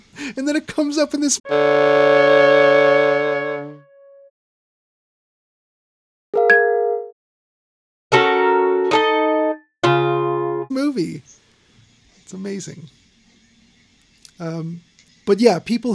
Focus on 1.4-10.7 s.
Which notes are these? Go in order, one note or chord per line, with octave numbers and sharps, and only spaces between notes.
D3 C#5
G#4 A#4 F5
G#6
C#4 F#4 A4 A#4
D#4 A4 D#5
C#3 F4